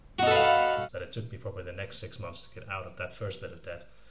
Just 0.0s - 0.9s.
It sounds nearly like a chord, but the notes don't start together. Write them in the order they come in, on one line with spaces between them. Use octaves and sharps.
F#4 D#4 A4 B4 F5